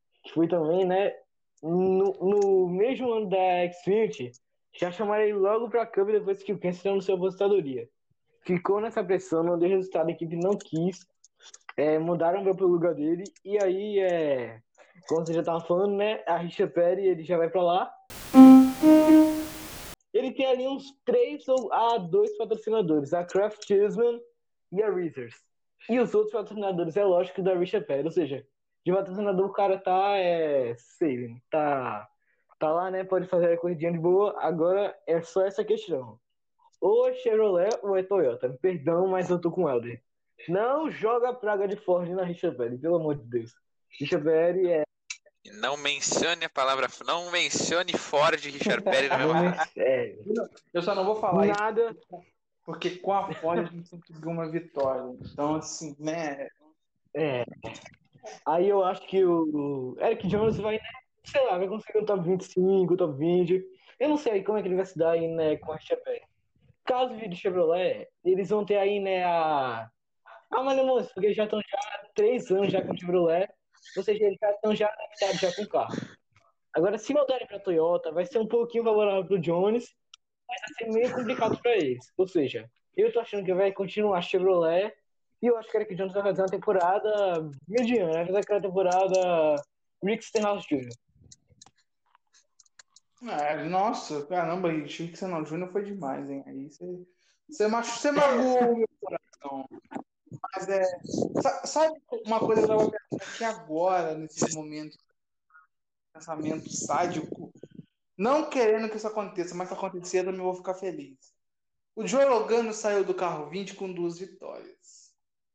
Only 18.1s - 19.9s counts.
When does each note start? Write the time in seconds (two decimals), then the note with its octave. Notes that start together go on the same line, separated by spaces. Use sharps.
18.34 C4
18.83 D#4